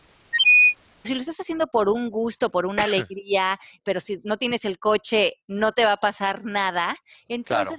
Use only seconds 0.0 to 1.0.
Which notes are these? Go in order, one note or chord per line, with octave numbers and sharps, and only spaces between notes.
A#6
G7
D#7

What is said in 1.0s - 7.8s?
si lo estás haciendo por un gusto, por una alegría, pero si no tienes el coche, no te va a pasar nada, entonces